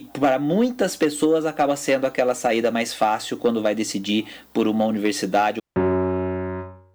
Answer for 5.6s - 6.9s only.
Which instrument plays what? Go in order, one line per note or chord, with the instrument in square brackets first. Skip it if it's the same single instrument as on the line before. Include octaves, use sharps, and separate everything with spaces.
[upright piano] F#2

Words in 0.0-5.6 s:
para muitas pessoas acaba sendo aquela saída mais fácil quando vai decidir por uma universidade